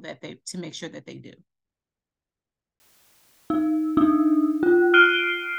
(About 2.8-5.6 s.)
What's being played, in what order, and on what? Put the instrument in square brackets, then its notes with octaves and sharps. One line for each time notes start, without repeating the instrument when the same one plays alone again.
[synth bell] D#4
D4 D#4
F4
F6 F#6 C7 D7 D#7 G7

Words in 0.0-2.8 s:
that they to make sure that they do.